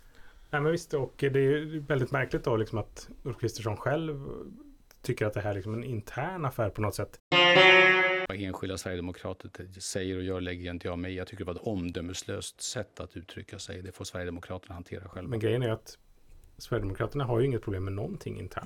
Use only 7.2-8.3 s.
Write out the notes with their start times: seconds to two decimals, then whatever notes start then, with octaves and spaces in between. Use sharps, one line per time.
7.32 F3
7.55 F#3